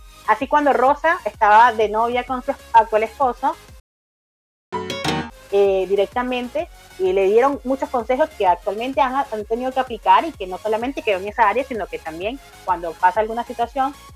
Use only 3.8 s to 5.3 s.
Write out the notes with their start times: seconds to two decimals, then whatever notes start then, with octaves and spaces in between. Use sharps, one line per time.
4.73 F#2 A3 B5
4.90 C#5
5.04 E2 D#3 F#3 A#3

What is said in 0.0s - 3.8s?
Así cuando Rosa estaba de novia con su actual esposo,